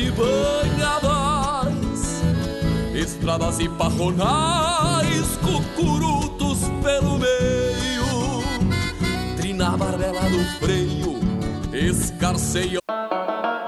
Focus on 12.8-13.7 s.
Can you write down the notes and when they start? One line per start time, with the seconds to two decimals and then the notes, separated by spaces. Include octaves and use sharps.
12.89 A3
13.11 F#3
13.28 A3
13.44 A#3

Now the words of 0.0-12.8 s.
e banhadores Estradas e parronais, cucurutos pelo meio. Trina barbela do freio, escarceia